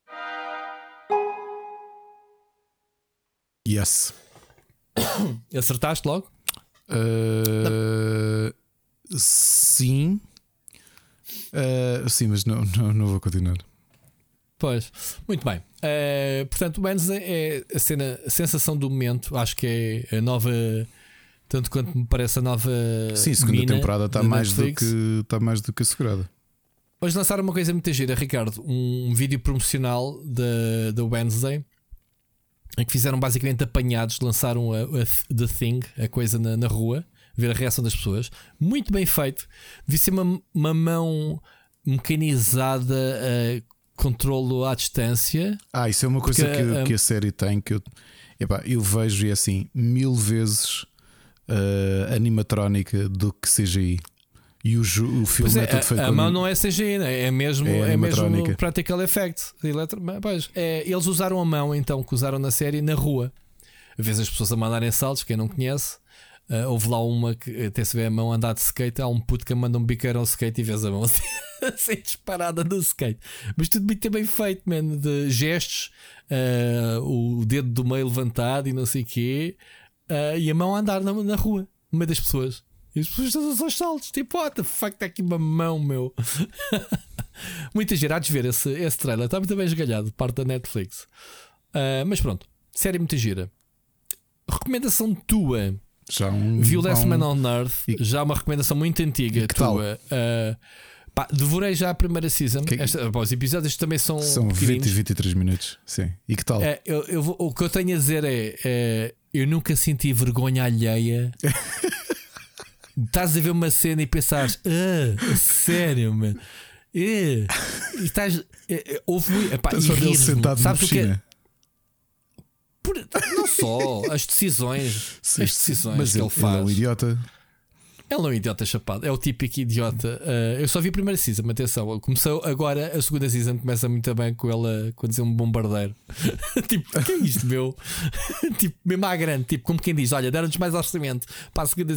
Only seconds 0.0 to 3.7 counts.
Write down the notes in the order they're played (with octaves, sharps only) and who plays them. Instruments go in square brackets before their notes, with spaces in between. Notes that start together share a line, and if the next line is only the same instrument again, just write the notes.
[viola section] D#4 B4 D#5 F5 G5
[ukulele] G#4 G#5 B5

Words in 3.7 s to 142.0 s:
Yes. Acertaste logo? Uh, sim. Uh, sim, mas não, não, não vou continuar. Pois, muito bem. Uh, portanto, o Wednesday é a cena, a sensação do momento. Acho que é a nova, tanto quanto me parece a nova. Sim, a segunda temporada está mais, do que, está mais do que assegurada. Hoje lançaram uma coisa muito gira, Ricardo. Um vídeo promocional da, da Wednesday em que fizeram basicamente apanhados, lançaram a, a The Thing, a coisa na, na rua, ver a reação das pessoas. Muito bem feito. Devia ser uma, uma mão mecanizada uh, controlo à distância. Ah, isso é uma coisa que, um, que, a série tem que eu, epá, eu vejo e é assim mil vezes uh, animatrónica do que CGI. E o, o filme é, é, todo feito A, a mão não é CGI, né? é mesmo, é, é mesmo Practical Effects. Eletro, pois, é, eles usaram a mão então que usaram na série na rua. Às vezes as pessoas a mandarem saltos, quem não conhece. Uh, houve lá uma que até se vê a mão andar de skate. Há um puto que manda um biqueiro ao skate e vês a mão assim, assim disparada no skate. Mas tudo muito bem feito, man, de gestos, uh, o dedo do meio levantado e não sei o quê, uh, e a mão a andar na, na rua, no meio das pessoas. E as pessoas estão aos saltos, tipo, what the fuck, está aqui uma mão, meu. Muita girados ver esse, esse trailer, está muito bem esgalhado, parte da Netflix. mas pronto, série muito gira. Recomendação tua já um, Vi o Last um... Man on Earth, e... já uma recomendação muito antiga tua. Uh, pá, devorei já a primeira season. Que... Esta, os episódios também são. São 20 e 23 minutos. Sim. E que tal? É, eu, eu vou, o que eu tenho a dizer é: é eu nunca senti vergonha alheia. estás a ver uma cena e pensares, ah, sério, mano. e estás, é, houve, epá, estás só sentado Sabes na piscina. Por, não só, as decisões. Sim, as decisões mas que ele, ele faz. Ele é um idiota. Ele é um idiota chapado, é o típico idiota. Uh, eu só vi a primeira season, atenção. Começou agora, a segunda season começa muito bem com ela com dizer um bombardeiro. tipo, que é isto, meu? tipo, mesmo à grande, tipo, como quem diz: olha, deram-nos mais orçamento para a segunda